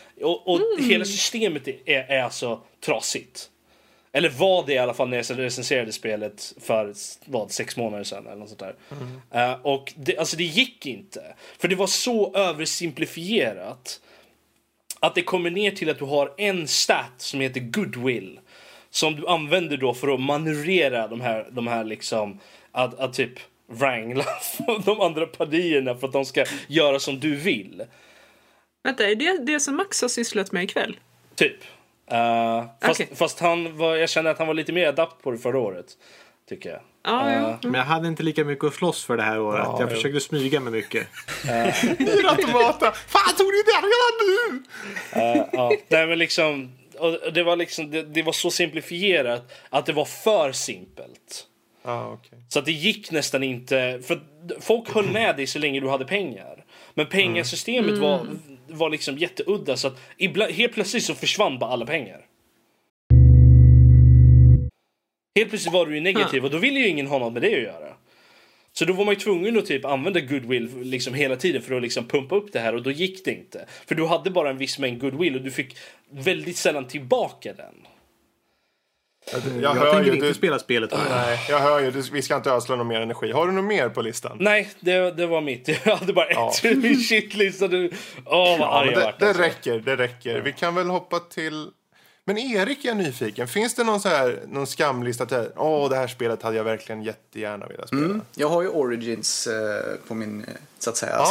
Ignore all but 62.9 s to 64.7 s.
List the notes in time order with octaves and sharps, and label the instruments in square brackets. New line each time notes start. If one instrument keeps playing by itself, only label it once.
[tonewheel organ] D2 B2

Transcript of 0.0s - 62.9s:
och och hela systemet är, är alltså trasigt. Eller var det i alla fall när jag recenserade spelet för vad, sex månader sedan eller något sånt där. Eh, och det, alltså det gick inte. För det var så översimplifierat. Att det kommer ner till att du har en stat som heter goodwill. Som du använder då för att manövrera de här, de här liksom, att, att typ wrangla de andra partierna för att de ska göra som du vill. Vänta, är det det som Max har sysslat med ikväll? Typ. Eh, fast, Okej. fast han var, jag kände att han var lite mer adapt på det förra året. Tycker jag. Ja, Eh, ja. Men jag hade inte lika mycket att slåss för det här året. Ja, jag jo. försökte smyga mig mycket. Fyra automater! Fan, tog ni det redan nu? Eh, ja. Nej, men liksom, och det, var liksom det, det var så simplifierat att det var för simpelt. Ja, okej. Så att det gick nästan inte... För folk höll med dig så länge du hade pengar. Men pengasystemet var, var liksom jätteudda så att ibland, helt plötsligt så försvann bara alla pengar.